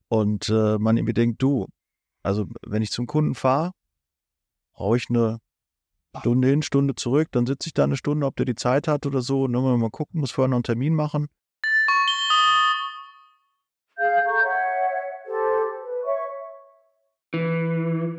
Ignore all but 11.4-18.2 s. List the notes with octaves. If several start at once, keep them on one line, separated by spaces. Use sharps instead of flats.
A6
C#6
G7
D#6
G#4 F5 G6
A4 A#5 C#6 G6
C#5 E5 F#5
G4 A4 C5
B4
C#5 E5 C#6
E3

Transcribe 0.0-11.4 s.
Und äh, man irgendwie denkt, du, also wenn ich zum Kunden fahre, brauche ich eine Stunde hin, Stunde zurück, dann sitze ich da eine Stunde, ob der die Zeit hat oder so, und dann mal gucken, muss vorher noch einen Termin machen.